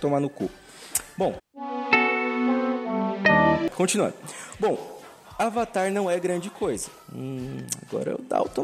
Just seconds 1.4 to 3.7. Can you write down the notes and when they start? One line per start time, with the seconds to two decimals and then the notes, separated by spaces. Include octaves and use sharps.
1.55 B3 C#4
1.93 F#4 A4
2.46 C4
2.84 G3 A3
3.26 D#2 D4 E4 D5 D#5